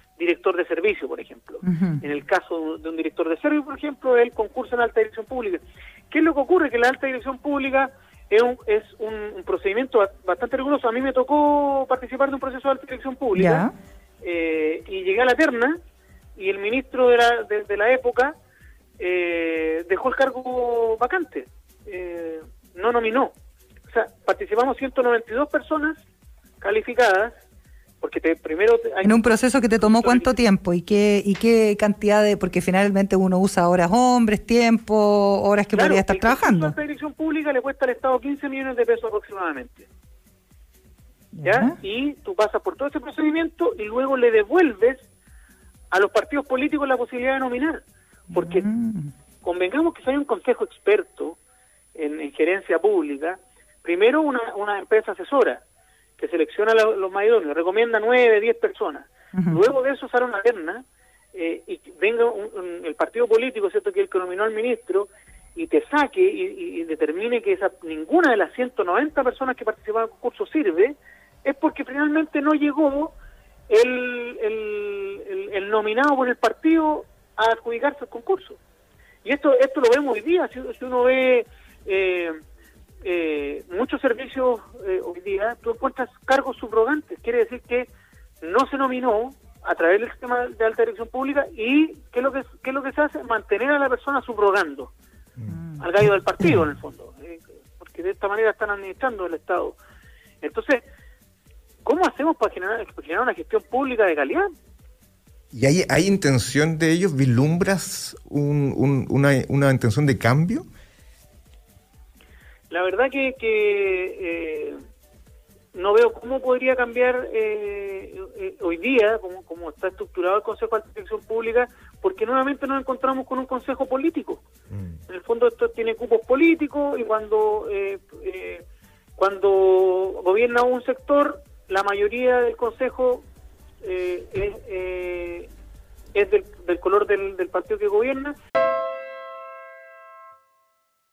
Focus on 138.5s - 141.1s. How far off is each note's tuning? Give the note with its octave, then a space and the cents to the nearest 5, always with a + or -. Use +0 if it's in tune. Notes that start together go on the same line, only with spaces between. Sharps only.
C5 +30 E5 +0